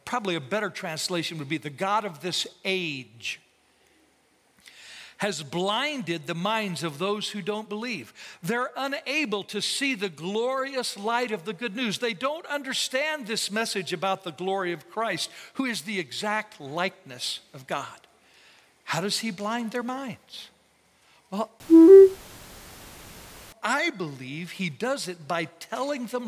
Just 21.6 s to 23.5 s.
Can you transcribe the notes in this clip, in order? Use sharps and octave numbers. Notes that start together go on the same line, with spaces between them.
E4
G4